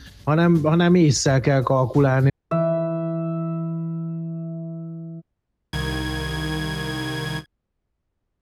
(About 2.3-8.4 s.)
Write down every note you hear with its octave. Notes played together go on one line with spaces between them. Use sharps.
E3 E5
C2 D#3 G#6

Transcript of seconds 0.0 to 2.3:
hanem, hanem észre kell kalkulálni,